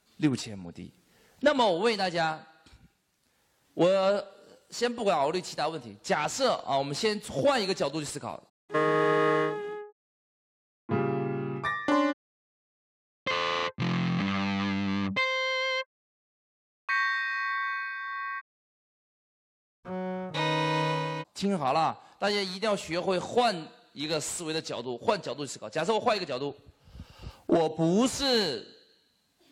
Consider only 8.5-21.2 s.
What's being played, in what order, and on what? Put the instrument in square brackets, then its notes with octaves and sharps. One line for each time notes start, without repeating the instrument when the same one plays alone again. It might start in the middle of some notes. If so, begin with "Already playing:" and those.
[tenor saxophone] D#3 [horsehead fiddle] G#4
[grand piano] A#2 C#3 G3
D6 A6 A#6
[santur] C#4 C6 [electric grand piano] D4
[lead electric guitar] A4 C5
C3 F3
G2
C5
[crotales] C#6 G6 A#6 B6 C#7
[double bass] F#3
[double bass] D#3 C#4 [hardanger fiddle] D#4 B4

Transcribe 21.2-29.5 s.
听好了，大家一定要学会换一个思维的角度，换角度去思考。假设我换一个角度，我不是